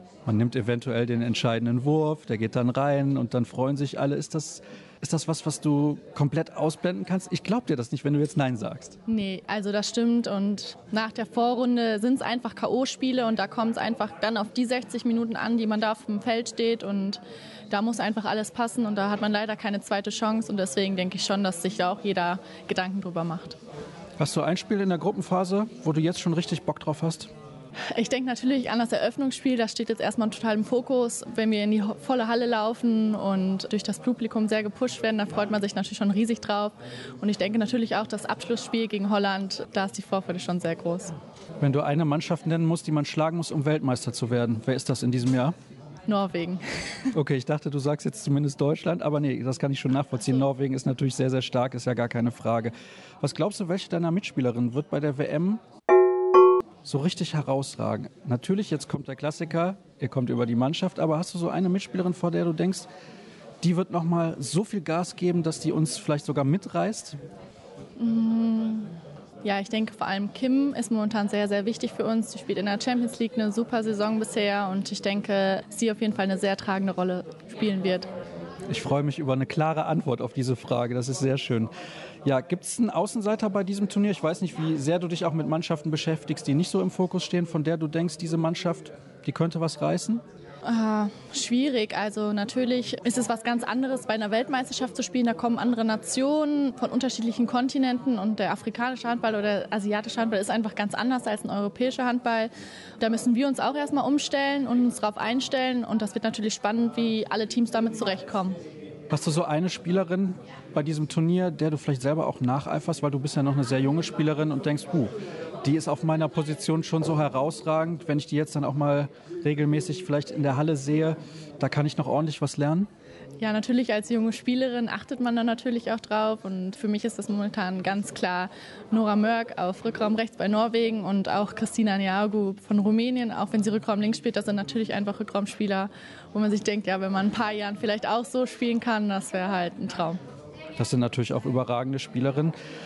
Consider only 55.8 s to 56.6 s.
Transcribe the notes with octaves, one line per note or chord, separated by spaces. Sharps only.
F#4 B4 E5 G#5
F#4 B4 A5 C#6